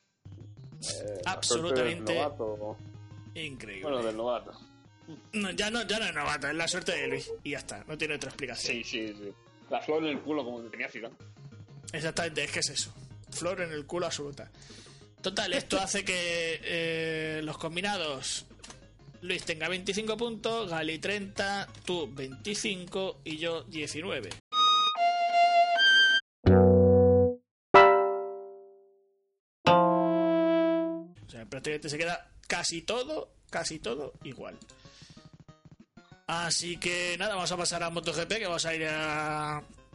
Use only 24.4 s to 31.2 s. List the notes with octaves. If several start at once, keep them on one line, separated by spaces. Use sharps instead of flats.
D#6
F5
F5
G6
F#2 B3
G4 D5 F5 A#5 B5 E6
F3 E4